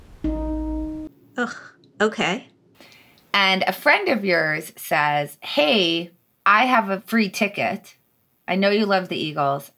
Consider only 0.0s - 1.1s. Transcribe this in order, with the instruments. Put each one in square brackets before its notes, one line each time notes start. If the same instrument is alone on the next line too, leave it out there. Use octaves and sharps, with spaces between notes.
[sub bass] A1 [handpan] D#4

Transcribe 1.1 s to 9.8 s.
Ugh, okay. And a friend of yours says, Hey, I have a free ticket. I know you love the Eagles.